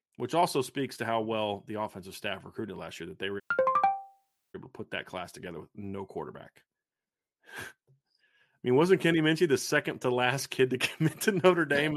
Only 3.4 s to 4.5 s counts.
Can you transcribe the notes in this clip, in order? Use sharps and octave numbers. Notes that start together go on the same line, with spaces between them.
F6
C5
C6
D6
G5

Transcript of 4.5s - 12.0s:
able to put that class together with no quarterback. I mean, wasn't Kenny Minchey the second to last kid to commit to Notre Dame